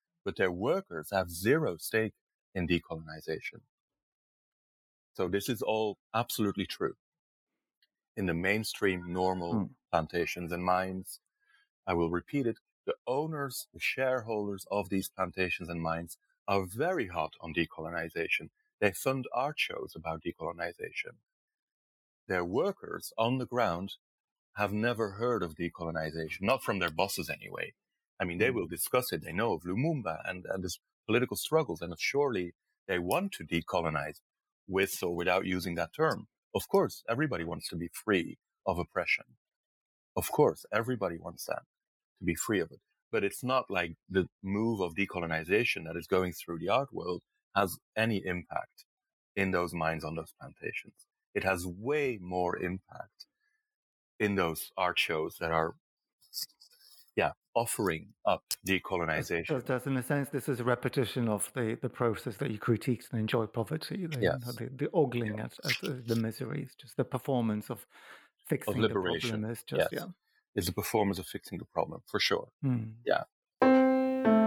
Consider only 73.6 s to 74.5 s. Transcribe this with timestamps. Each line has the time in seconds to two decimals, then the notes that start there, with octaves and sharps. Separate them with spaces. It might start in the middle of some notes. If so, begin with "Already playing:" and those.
73.62 C4
74.25 A3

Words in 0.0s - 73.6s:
but their workers have zero stake in decolonization. So this is all absolutely true. In the mainstream normal mm. plantations and mines, I will repeat it, the owners, the shareholders of these plantations and mines are very hot on decolonization. They fund art shows about decolonization. Their workers on the ground have never heard of decolonization, not from their bosses anyway. I mean, they hmm. will discuss it. They know of Lumumba and, and his political struggles, and surely they want to decolonize with or without using that term. Of course, everybody wants to be free of oppression. Of course, everybody wants that to be free of it. But it's not like the move of decolonization that is going through the art world has any impact in those mines on those plantations. It has way more impact in those art shows that are, yeah, offering up decolonization. So, does in a sense, this is a repetition of the, the process that you critiqued and enjoy poverty, the, yes. the, the ogling yeah. at, at, the miseries, just the performance of fixing of liberation. the problem is just, yes. yeah. It's a performance of fixing the problem, for sure. Mm. Yeah.